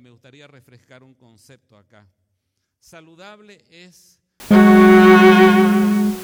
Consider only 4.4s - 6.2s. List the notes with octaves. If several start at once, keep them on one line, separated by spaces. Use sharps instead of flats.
F#3 G#3 F#4